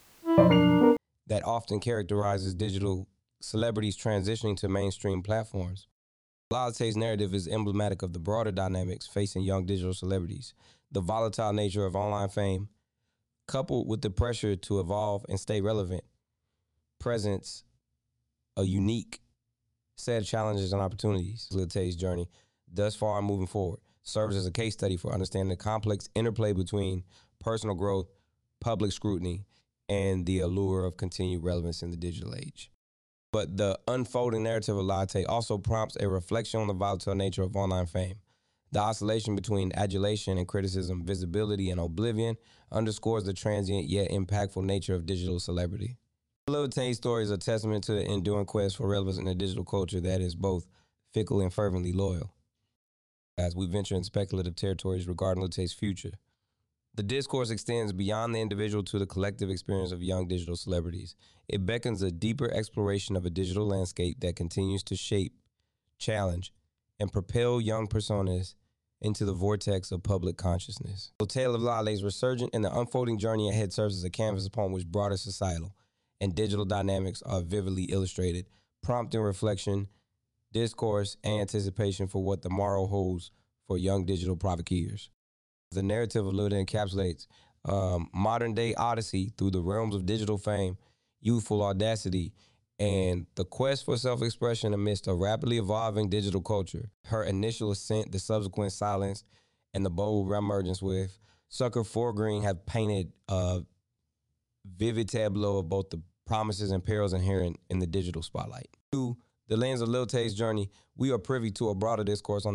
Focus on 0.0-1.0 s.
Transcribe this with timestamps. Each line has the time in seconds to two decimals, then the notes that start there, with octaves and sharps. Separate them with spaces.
0.25 E4
0.38 F#2 B2 F3 D#4 C5 D5
0.50 D4 A#4 C7 F7
0.81 B3 A#4